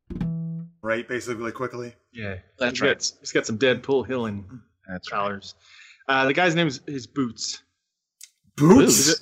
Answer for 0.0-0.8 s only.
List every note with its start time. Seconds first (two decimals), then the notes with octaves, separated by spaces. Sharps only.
0.10 F4
0.15 D#3
0.21 E3